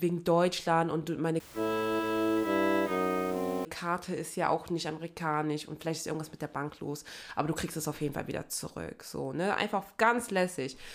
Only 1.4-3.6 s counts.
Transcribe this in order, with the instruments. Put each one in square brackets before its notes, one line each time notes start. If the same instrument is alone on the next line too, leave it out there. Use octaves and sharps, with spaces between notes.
[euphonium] A2 [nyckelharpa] E4
[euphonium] A2
[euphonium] G2 [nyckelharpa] E4
[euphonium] F#2 [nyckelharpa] D#4
[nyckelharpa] C4